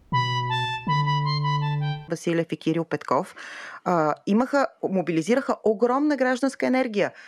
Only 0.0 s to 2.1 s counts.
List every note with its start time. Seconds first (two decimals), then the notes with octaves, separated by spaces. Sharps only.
0.12 B2 B5
0.49 A5
0.87 D3 B5
1.05 B5
1.24 C6
1.43 B5
1.61 A5
1.80 G5